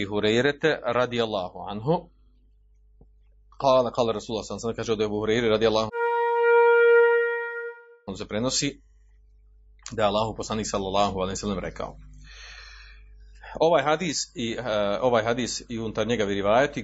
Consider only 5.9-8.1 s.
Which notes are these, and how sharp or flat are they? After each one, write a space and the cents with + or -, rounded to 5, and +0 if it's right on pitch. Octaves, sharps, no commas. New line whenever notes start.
A#4 +15